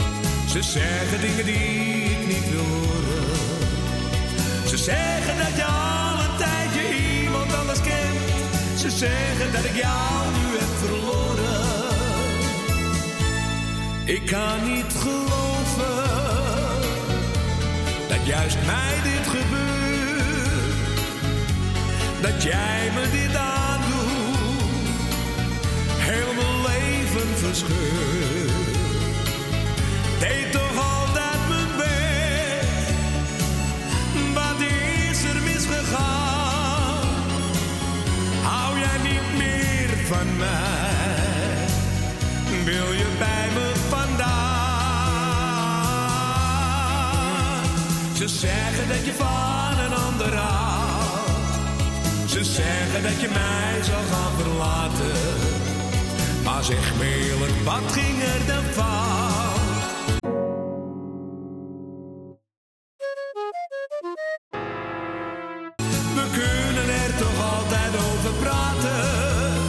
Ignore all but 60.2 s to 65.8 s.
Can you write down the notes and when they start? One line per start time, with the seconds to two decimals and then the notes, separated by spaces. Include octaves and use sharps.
60.23 G2 C#3 F#3 A#3 B3 C#4
63.01 C#5
63.16 C#5
63.35 G#4
63.53 F5
63.71 C#5
63.91 D5
64.03 F4
64.17 D#5
64.53 G#1 B2 F3 E4 G#4